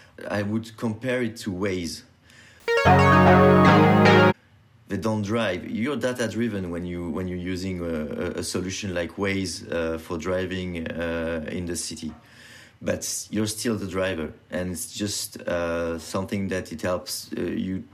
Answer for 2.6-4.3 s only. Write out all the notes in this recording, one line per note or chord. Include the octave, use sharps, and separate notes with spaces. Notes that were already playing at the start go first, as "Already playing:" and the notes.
A#4
C#5
F#2 C#3 F#3 D#5
C#5
D#4
F#2 C#3 F#3
G#2 D#3 F#3 G#4
G#2 D#3 F#3 A#4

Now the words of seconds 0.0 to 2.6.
I would compare it to Waze